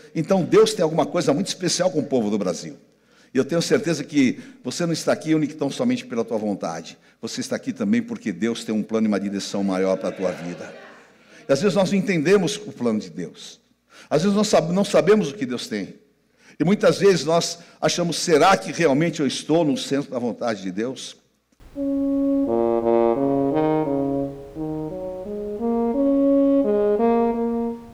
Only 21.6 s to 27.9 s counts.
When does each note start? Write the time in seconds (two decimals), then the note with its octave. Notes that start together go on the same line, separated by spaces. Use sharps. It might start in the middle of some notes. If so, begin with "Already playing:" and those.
21.77 C#4
22.47 A#2
22.82 A#2
23.16 C#3
23.52 D#3
23.86 C#3
24.56 D#3
24.90 F#3
25.25 G#3
25.59 A#3
25.94 C#4
26.64 G#3
26.99 A#3
27.34 A#3